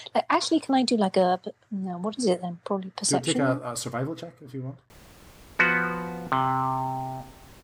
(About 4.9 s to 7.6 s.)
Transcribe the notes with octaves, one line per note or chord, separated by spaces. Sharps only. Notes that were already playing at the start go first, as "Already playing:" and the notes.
F3 B3 F#4
C3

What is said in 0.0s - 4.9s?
like. Actually, can I do like a no? What is it then? Probably Do you perception, take a, a survival check if you want?